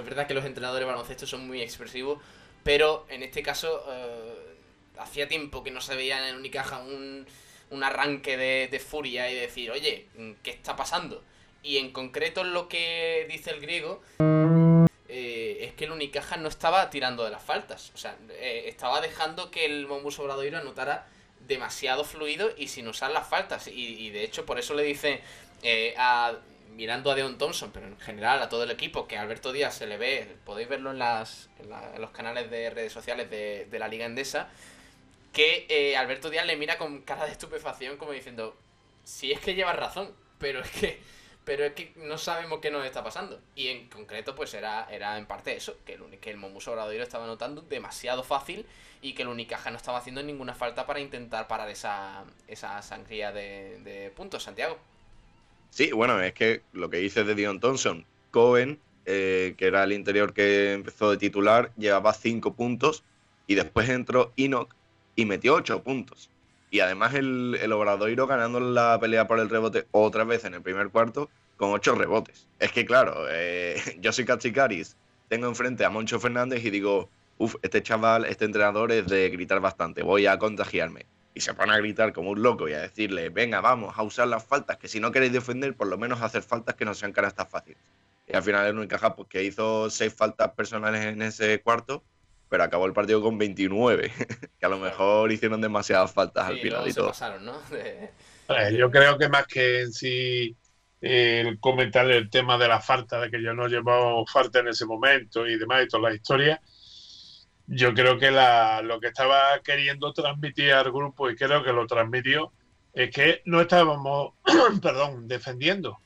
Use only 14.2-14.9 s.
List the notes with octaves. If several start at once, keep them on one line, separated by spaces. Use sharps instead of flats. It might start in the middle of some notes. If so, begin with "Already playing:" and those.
Already playing: D#3
E3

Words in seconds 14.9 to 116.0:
es que el Unicaja no estaba tirando de las faltas. O sea, estaba dejando que el Mombus Obradoiro anotara demasiado fluido y sin usar las faltas. Y, de hecho, por eso le dice eh, a, mirando a Deon Thompson, pero en general a todo el equipo, que Alberto Díaz se le ve, podéis verlo en, las, en, los canales de redes sociales de, de la Liga Endesa, que eh, Alberto Díaz le mira con cara de estupefacción como diciendo, si es que llevas razón, pero es que pero es que no sabemos qué nos está pasando. Y en concreto, pues era, era en parte eso, que el, que el Momuso Obradoiro estaba notando demasiado fácil y que el Unicaja no estaba haciendo ninguna falta para intentar parar esa, esa sangría de, puntos, Santiago. Sí, bueno, es que lo que dice de Dion Thompson, Cohen, eh, que era el interior que empezó de titular, llevaba 5 puntos y después entró Enoch y metió 8 puntos. Y además el, el Obradoiro ganando la pelea por el rebote otra vez en el primer cuarto con ocho rebotes. Es que claro, eh, yo soy Cachicaris, tengo enfrente a Moncho Fernández y digo, uff, este chaval, este entrenador es de gritar bastante, voy a contagiarme. Y se pone a gritar como un loco y a decirle, venga, vamos a usar las faltas, que si no queréis defender, por lo menos hacer faltas que no sean canastas fáciles. Y al final el Unicaja, pues que hizo seis faltas personales en ese cuarto pero acabó el partido con 29, que a lo mejor hicieron demasiadas faltas al final y todo. Yo creo que más que en sí el comentar el tema de la falta, de que yo no llevaba falta en ese momento y demás y toda la historia, yo creo que la, lo que estaba queriendo transmitir al grupo y creo que lo transmitió es que no estábamos, perdón, defendiendo.